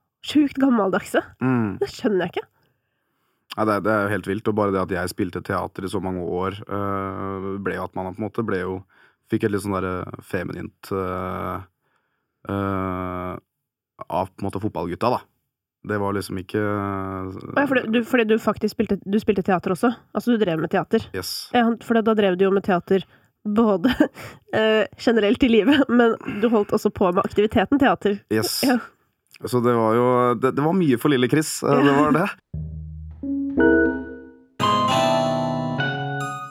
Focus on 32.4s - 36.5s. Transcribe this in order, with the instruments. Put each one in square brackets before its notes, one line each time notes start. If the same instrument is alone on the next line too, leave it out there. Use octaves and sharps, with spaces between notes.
[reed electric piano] D#2
C#4
D2 C4 E4 G#4 A#4 F#6
[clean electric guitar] C2 B3 C6 [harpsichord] G#2 D#6
[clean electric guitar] D#2 B2 A5 [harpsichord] C4 D4 E4
[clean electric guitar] C#3 F#5
[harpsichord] D#6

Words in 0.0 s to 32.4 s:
sjukt gammeldagse, Mm. det skjønner jeg ikke. Ja, det, det er jo helt vilt. Og bare det at jeg spilte teater i så mange år, øh, ble jo at man på en måte ble jo Fikk et litt sånn derre feminint øh, øh, Av på en måte fotballgutta, da. Det var liksom ikke ja, fordi, du, fordi du faktisk spilte, du spilte teater også? Altså du drev med teater? Yes. Ja, for da drev du jo med teater både eh, generelt i livet, men du holdt også på med aktiviteten teater. yes. Ja. Så det var jo det, det var mye for lille Chris, øh, det var det.